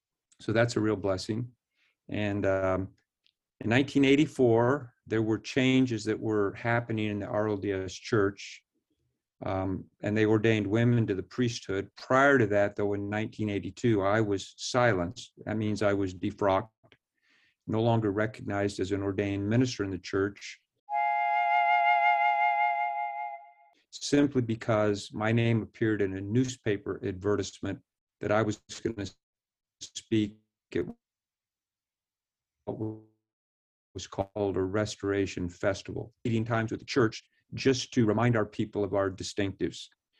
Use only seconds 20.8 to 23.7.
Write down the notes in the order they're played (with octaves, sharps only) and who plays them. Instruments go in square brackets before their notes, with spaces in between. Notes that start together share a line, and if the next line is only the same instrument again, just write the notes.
[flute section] F5 G#5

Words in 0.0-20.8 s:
So that's a real blessing. And um, in 1984, there were changes that were happening in the RLDS church, um, and they ordained women to the priesthood. Prior to that, though, in 1982, I was silenced. That means I was defrocked, no longer recognized as an ordained minister in the church,